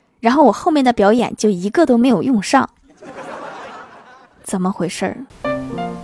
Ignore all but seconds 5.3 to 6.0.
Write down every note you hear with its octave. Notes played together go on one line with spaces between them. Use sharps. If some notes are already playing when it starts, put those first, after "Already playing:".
C3 D5
F3 A#3
F5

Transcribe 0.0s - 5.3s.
然后我后面的表演就一个都没有用上，怎么回事儿？